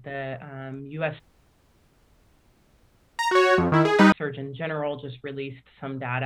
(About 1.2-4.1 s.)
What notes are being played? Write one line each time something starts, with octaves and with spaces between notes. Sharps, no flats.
A#5
F#4 C#5
F2
D#3 E4
G#4
G3 D#4 B4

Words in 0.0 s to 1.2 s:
The um, U.S.